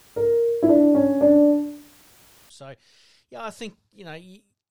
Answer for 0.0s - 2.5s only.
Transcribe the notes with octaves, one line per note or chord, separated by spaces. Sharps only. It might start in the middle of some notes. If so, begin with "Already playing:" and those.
A#4
E4
D4
C#4
D4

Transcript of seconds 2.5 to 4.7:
So, yeah, I think you know you,